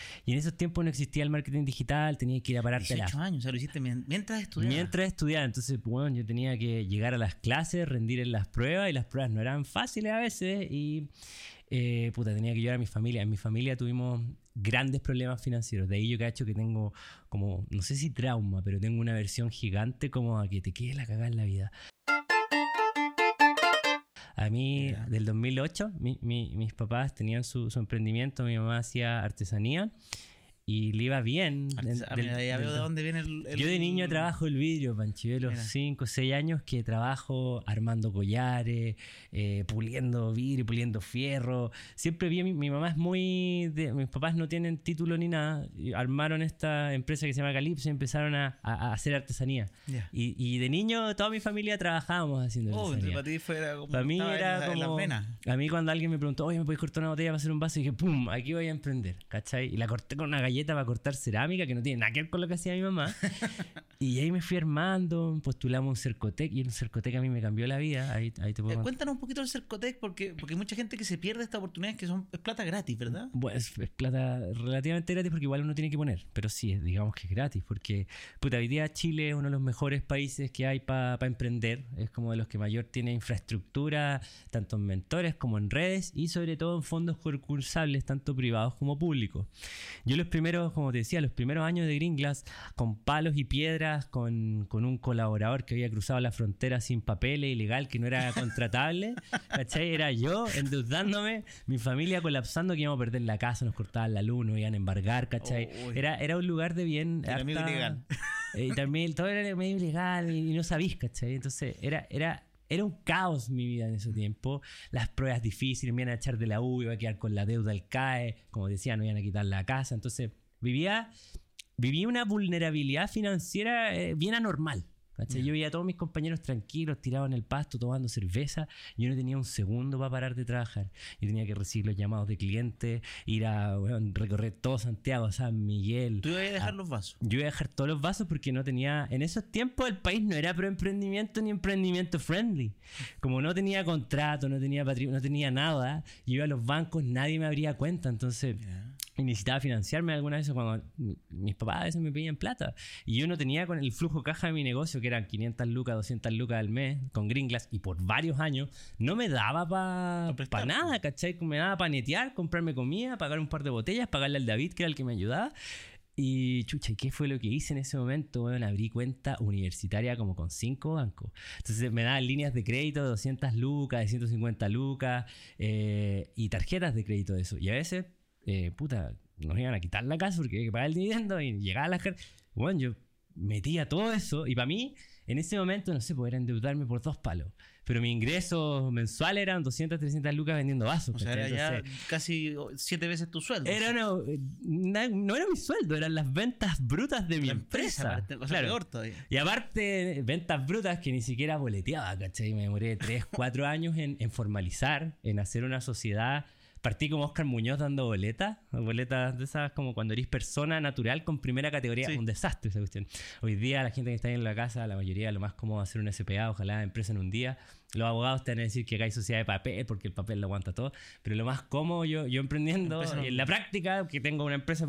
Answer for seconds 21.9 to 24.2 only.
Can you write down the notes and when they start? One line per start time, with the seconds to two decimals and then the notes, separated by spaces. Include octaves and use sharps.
22.08 D4 F5
22.30 F4 A5
22.33 A4
22.52 D4 A#5
22.74 F4 A4
22.96 D4
23.18 F4 A4
23.40 D4 A5
23.57 D#5
23.62 F4 A4 F5
23.73 D#5
23.84 D4 C5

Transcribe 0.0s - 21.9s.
Y en esos tiempos no existía el marketing digital, tenía que ir a pararte 18 años, o sea, lo hiciste mientras estudiaba. Mientras estudiaba, entonces, bueno, yo tenía que llegar a las clases, rendir en las pruebas, y las pruebas no eran fáciles a veces, y eh, puta, tenía que ayudar a mi familia. En mi familia tuvimos grandes problemas financieros. De ahí yo hecho que tengo como, no sé si trauma, pero tengo una versión gigante como a que te quede la cagada en la vida.